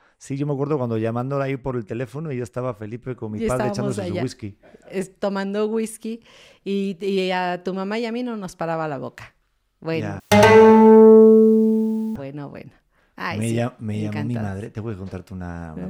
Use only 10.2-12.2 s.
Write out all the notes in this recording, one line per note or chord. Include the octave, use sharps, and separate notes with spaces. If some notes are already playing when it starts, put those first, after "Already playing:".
G#3
A3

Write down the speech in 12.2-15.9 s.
bueno, bueno. Ay, me sí, llam- me llamó mi madre, te voy a contarte una, una ¿Eh?